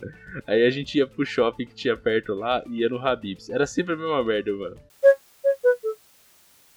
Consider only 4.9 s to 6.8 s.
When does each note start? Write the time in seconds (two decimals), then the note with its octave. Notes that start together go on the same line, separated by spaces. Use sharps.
5.03 C#5
5.44 C#5
5.63 B4
5.83 A4